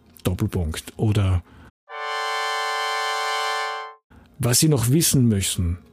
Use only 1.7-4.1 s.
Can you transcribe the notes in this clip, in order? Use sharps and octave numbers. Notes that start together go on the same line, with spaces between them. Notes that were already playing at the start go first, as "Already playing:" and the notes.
A4 C#5 D5 F#5 G5 C6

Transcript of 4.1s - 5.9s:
was Sie noch wissen müssen.